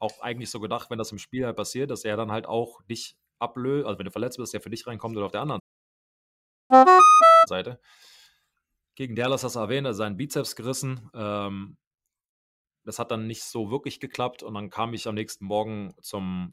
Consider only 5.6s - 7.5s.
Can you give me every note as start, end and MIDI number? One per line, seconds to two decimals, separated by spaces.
6.72 6.82 60
6.86 6.98 66
6.99 7.20 87
7.22 7.43 76